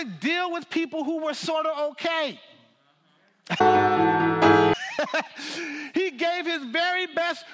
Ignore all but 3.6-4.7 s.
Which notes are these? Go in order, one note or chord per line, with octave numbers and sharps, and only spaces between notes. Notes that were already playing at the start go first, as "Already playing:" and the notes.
Already playing: G#2 F#4 A4
G#2
E3
E3
G#2 E4 G#4